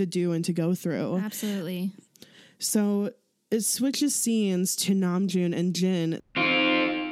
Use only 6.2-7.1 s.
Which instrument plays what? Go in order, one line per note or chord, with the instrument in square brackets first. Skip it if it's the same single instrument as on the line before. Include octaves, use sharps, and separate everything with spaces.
[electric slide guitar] C4 F4 [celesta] D#4 D7